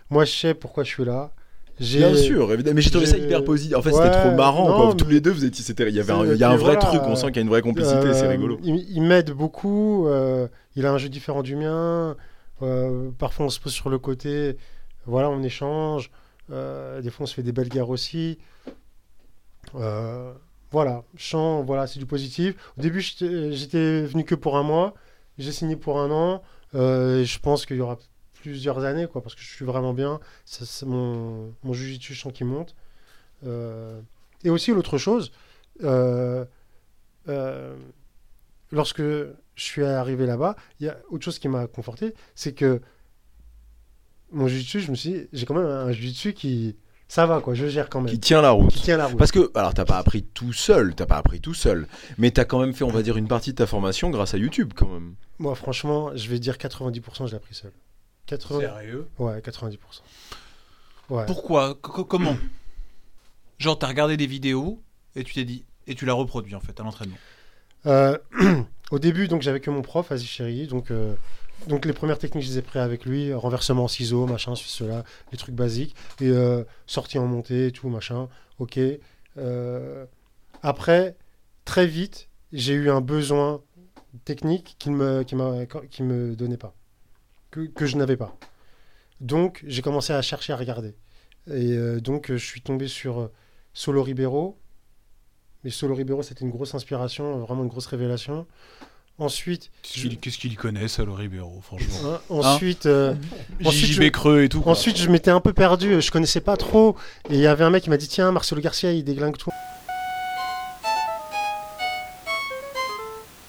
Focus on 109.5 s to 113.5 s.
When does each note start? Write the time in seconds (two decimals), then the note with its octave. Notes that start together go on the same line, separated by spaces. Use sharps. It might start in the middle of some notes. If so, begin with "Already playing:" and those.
Already playing: F#5
109.89 F#5
110.37 C6
110.83 E5 A5
110.96 F#5
111.07 E5
111.19 D#5
111.31 G#5
111.79 F#5
112.26 E5 C#6
112.51 C5
112.62 C#5
112.74 C5 C6
112.89 G#4
112.99 A4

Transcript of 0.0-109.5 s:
Moi, je sais pourquoi je suis là. Bien sûr, évidemment. Mais j'ai trouvé ça hyper positif. En fait, Ouais, c'était trop marrant. non, quoi. Tous mais- les deux, vous étiez, c'était, il y avait un, C'est- il y a un vrai voilà, truc. On sent qu'il y a une vraie complicité. c'est Euh, rigolo. Il, il m'aide beaucoup. euh, il a un jeu différent du mien. euh, parfois, on se pose sur le côté. Voilà, on échange. des fois, on se fait des belles guerres aussi. Voilà, chant, voilà, c'est du positif. Au début, j'étais venu que pour un mois. J'ai signé pour un an. je pense qu'il y aura plusieurs années, quoi, parce que je suis vraiment bien. Ça, c'est mon, mon jujitsu, je sens qu'il monte. Euh, et aussi, l'autre chose, euh, euh, lorsque je suis arrivé là-bas, il y a autre chose qui m'a conforté, c'est que mon jiu-jitsu, je me suis dit, j'ai quand même un jiu-jitsu qui, ça va quoi, je gère quand même, Qui tient la route. qui tient la route. Parce que, alors, t'as pas appris tout seul, t'as pas appris tout seul, mais t'as quand même fait, on va dire, une partie de ta formation grâce à YouTube, quand même. Moi, franchement, je vais dire 90%, je l'ai appris seul. 80... Sérieux Ouais, 90%. Ouais. Pourquoi Co- co- Comment Genre, t'as regardé des vidéos et tu t'es dit. Et tu l'as reproduit en fait à l'entraînement. Euh, au début, donc j'avais que mon prof, Aziz Chéri, donc euh, donc les premières techniques, je les ai prises avec lui, renversement en ciseaux, machin, ceci, cela, les trucs basiques, et euh, sortie en montée, et tout, machin, ok. Euh, après, très vite, j'ai eu un besoin technique qu'il me, qui qui me donnait pas, que, que je n'avais pas. Donc, j'ai commencé à chercher à regarder. Et euh, donc, euh, je suis tombé sur euh, Solo Ribeiro. Mais Solo Ribeiro, c'était une grosse inspiration, euh, vraiment une grosse révélation. Ensuite, Qu'est-ce qu'il connaît, le Ribeiro, franchement hein, ensuite, euh, Ensuite, JJB je- creux et tout. quoi. ensuite, je m'étais un peu perdu, je connaissais pas trop. Et il y avait un mec qui m'a dit Tiens, Marcelo Garcia, il déglingue tout